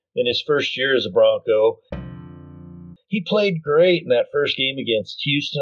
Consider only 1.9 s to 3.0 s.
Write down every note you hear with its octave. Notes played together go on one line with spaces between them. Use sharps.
C2 F2 D3 F3